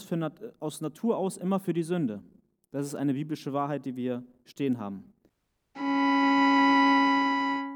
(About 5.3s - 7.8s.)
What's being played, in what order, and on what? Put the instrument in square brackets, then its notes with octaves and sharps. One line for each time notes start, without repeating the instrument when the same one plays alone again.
[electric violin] C#4 B5